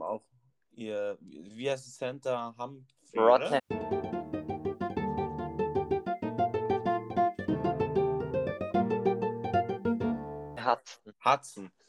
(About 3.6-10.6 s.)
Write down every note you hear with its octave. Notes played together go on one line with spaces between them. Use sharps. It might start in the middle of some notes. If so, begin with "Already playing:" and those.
D#2 D#3 A3 A4 A5
A5
G4 G5
G5
F4 F5
D#4 D#5
G4 G5
G4 G5
F4 F5
G5
D#2 D3 G3 A4 A5
G4 G5
F4 F5
A4 A5
G4 G5
G4 G5
F4 F5
A#2 A3 D#4 D#5
F4 F5
A4 A5
G4 G5
F4 F5
G5
F4 F5
D5
D2 C3 D#3 A3 D#4 D#5
F4 F5
A4 A5
G4 G5
A#4
C5
D5
D#5
A#2 G3 A#3 F4 F5
A4 A5
G4 G5
A4 A5
G5
F4 F5
G4 G5
A#3 A#4
D2 D3 A3 A#3 A#4